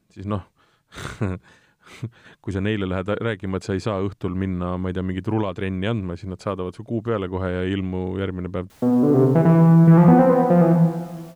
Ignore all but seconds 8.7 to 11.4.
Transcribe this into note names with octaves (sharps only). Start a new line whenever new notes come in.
B2
D3
C3
E3
E3
E3
F3
B3
C4
B3
F3
E3